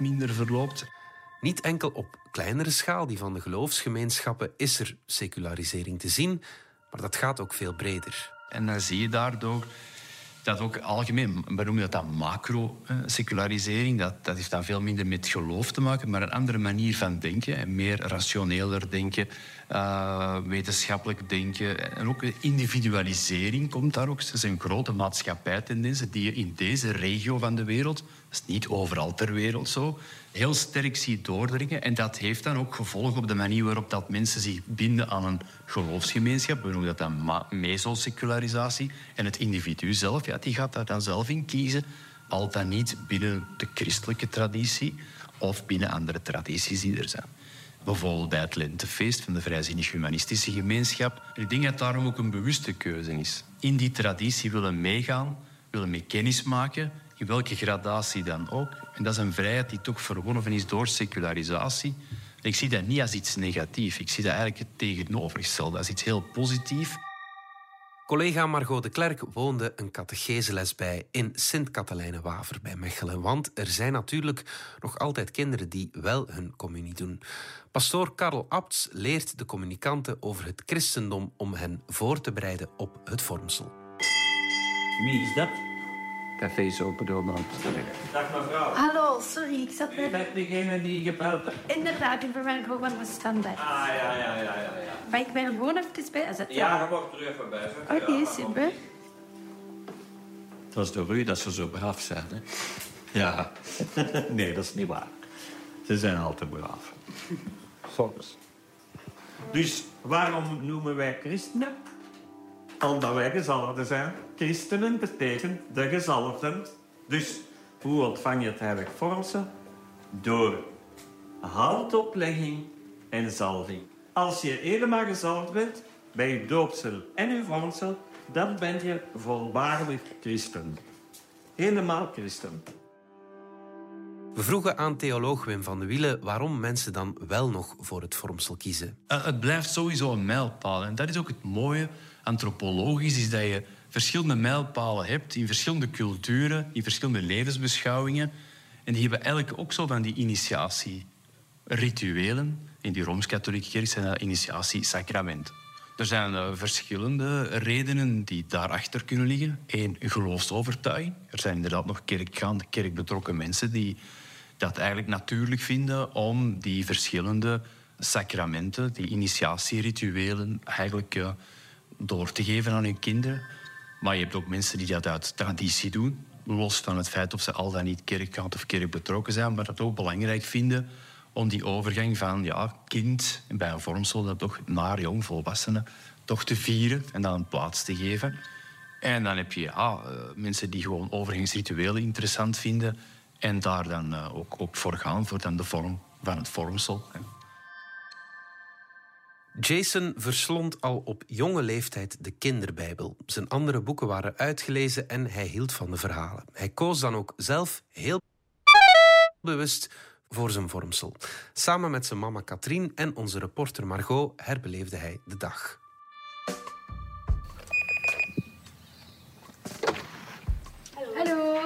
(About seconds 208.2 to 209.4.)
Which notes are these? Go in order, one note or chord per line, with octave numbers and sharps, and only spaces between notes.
D6
G#5
G5
F#5
E5